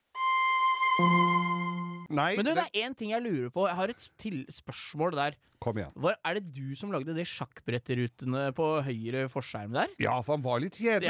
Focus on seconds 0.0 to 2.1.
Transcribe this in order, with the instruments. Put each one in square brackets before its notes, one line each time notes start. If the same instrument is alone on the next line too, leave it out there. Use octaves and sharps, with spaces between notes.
[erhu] C6
[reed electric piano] F3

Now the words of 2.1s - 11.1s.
Nei, Men du, det det- er én ting jeg lurer på. Jeg har et spørsmål der. Kom igjen. Var, er det du som lagde de sjakkbrettrutene på høyre forskjerm der? Ja, for han var litt kjedelig.